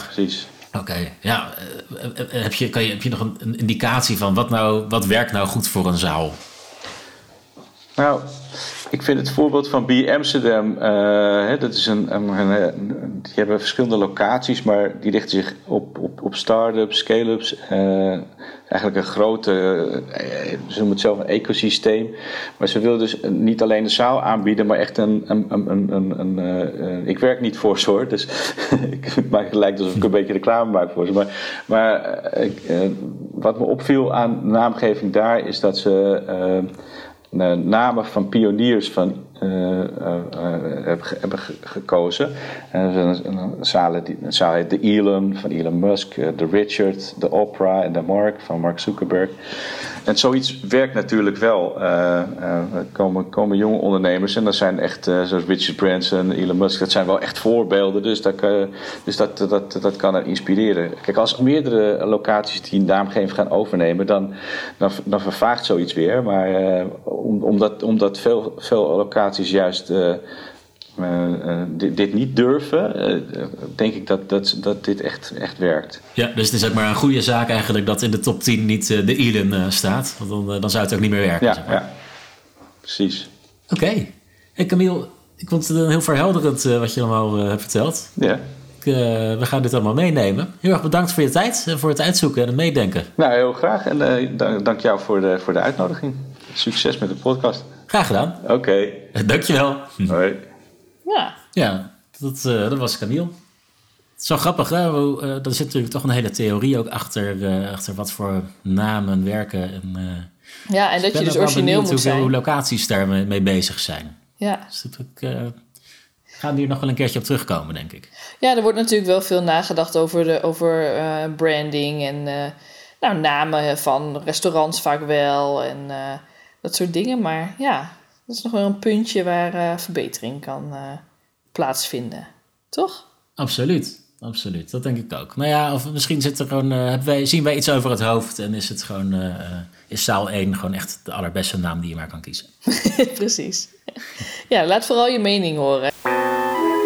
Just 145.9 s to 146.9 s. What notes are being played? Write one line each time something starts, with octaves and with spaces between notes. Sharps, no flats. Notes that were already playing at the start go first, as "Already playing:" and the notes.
B2 C4 A5
E4 G#4 B5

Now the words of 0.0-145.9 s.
Ja, precies. Oké, ja. Uh, heb, je, kan je, heb je nog een, indicatie van wat, nou, wat werkt nou goed voor een zaal? Nou, ik vind het voorbeeld van B Amsterdam, uh, hè, dat is een, een, die hebben verschillende locaties, maar die richten zich op, op, start-ups, scale-ups. Uh, eigenlijk een grote, uh, ze noemen het zelf een ecosysteem. Maar ze willen dus niet alleen de zaal aanbieden, maar echt een. een, een, een, een ik werk niet voor ze hoor, dus ik maak het lijkt alsof ik een beetje reclame maak voor ze. Maar, maar wat me opviel aan naamgeving daar is dat ze namen van pioniers van, uh, uh, hebben, gekozen. een zaal heet de Elon van Elon Musk, de Richard, de Oprah en de Mark van Mark Zuckerberg. En zoiets werkt natuurlijk wel. er komen, komen jonge ondernemers en dat zijn echt, zoals Richard Branson, Elon Musk, dat zijn wel echt voorbeelden. Dus, dat, dus dat, dat, dat kan er inspireren. Kijk, als meerdere locaties die een naamgeving gaan overnemen, dan, dan, dan vervaagt zoiets weer. Maar omdat, omdat veel, veel locaties juist uh, uh, dit, dit, niet durven, uh, denk ik dat, dat, dat dit echt, echt werkt. Ja, dus het is ook maar een goede zaak eigenlijk dat in de top 10 niet de Eden staat. Want dan, dan zou het ook niet meer werken. Ja, zeg maar. ja. precies. Oké. Okay. Camille, ik vond het heel verhelderend wat je allemaal hebt verteld. Ja. we gaan dit allemaal meenemen. Heel erg bedankt voor je tijd en voor het uitzoeken en het meedenken. Nou, heel graag. En dank, dank jou voor de, voor de uitnodiging. Succes met de podcast. Graag gedaan. Oké. Okay. Dankjewel. Hoi. Ja. Ja, dat, uh, dat was Camille. Het is zo grappig, hè? Hoe, eh, er zit natuurlijk toch een hele theorie ook achter, eh, achter wat voor namen werken. En, eh, Ja, en dat je dus origineel moet hoeveel zijn. locaties daar mee mee bezig zijn. Ja. Dus dat eh, gaan die er nog wel een keertje op terugkomen, denk ik. ja, er wordt natuurlijk wel veel nagedacht over, de, over eh, branding en eh, nou, namen van restaurants vaak wel en eh, dat soort dingen. Maar ja, dat is nog wel een puntje waar eh, verbetering kan eh, plaatsvinden. Toch? Absoluut, absoluut. Dat denk ik ook. Nou ja, of misschien zit er gewoon, eh, wij, zien wij iets over het hoofd en is het gewoon, is zaal 1 gewoon echt de allerbeste naam die je maar kan kiezen. Precies. Ja, laat vooral je mening horen.